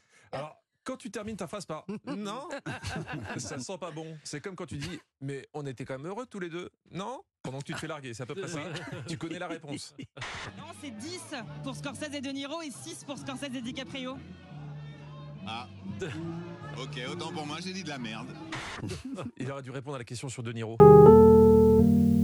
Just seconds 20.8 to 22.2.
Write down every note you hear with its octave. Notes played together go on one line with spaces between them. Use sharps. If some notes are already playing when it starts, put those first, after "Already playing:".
Already playing: E2 C3 D#3 G3 G4 G#4
E2 B2 G3 A#3 A4
F#2 D#3 G3 A#3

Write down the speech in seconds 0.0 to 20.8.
Alors, quand tu termines ta phrase par non, ça sent pas bon. C'est comme quand tu dis mais on était quand même heureux tous les deux. Non Pendant que tu te fais larguer, c'est à peu près ça. Tu connais la réponse. Non, c'est 10 pour Scorsese et De Niro et 6 pour Scorsese et DiCaprio. Ah. Ok, autant pour moi, j'ai dit de la merde. Il aurait dû répondre à la question sur De Niro.